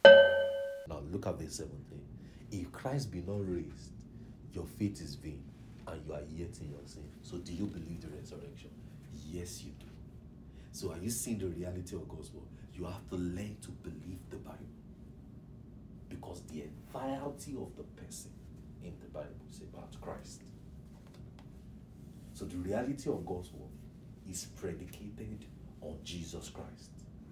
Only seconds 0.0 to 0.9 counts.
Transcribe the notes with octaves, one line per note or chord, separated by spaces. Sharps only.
C#5